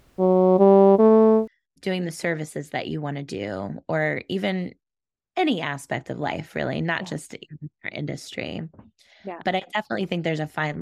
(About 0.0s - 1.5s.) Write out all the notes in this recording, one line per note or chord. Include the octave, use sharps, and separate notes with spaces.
F#3
G3
A3